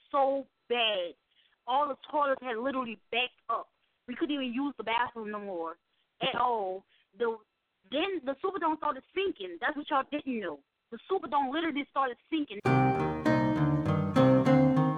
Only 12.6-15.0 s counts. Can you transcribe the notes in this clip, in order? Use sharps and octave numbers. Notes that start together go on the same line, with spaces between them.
C2 C3 D#3 G4
D#2 D#3
C2 A#2 D#4
D#2 D3
G2 D#3
C2 C3 D#3 C4
D#2 D3 C4
D#3